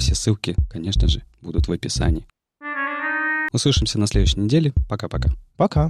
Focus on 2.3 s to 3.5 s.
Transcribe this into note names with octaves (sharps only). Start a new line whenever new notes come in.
D4
C#4
D4
D#4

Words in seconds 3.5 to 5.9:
Услышимся на следующей неделе. Пока-пока. Пока.